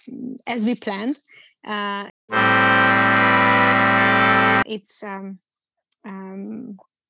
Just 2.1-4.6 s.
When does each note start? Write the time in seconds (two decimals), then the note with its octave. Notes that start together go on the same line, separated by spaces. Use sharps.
2.31 A2 G3 C4 C5
3.15 B4
3.97 A4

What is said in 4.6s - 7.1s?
it's um, um,